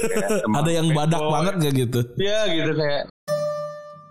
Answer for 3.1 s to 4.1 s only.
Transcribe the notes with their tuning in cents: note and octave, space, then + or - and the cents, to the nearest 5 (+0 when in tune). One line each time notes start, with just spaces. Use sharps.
D5 +15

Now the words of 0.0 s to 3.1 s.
Kayak Ada yang badak bad boy. banget gak gitu Ya gitu kayak